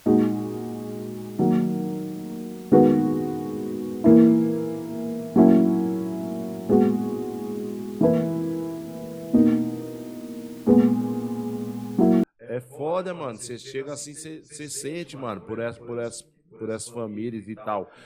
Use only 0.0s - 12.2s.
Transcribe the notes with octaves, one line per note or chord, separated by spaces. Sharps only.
A#2 G#3 D#4 F#4
D#3 F#3 A#3 D#4
D#3 G#3 B3 F#4 B4
E3 A#3 E4
F#3 A#3 C#4 E4
A#2 G#3 B3 F#4
E3 A#3 E4 B4
B2 A#3 D#4
A#2 G#3 B3
F#3 A#3 E4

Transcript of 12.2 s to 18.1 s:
É foda, mano. Você chega assim, você sente, mano, por essas, por, essas, por essas famílias e tal.